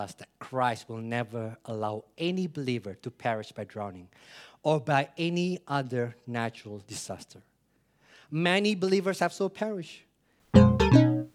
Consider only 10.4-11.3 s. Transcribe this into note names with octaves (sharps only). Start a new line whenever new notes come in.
A#1 F#2 B2 G#3 C5
D2 G3 A4 A#4 A5 D#7
B2 C#4 D#4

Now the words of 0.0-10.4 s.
us that Christ will never allow any believer to perish by drowning or by any other natural disaster. Many believers have so perished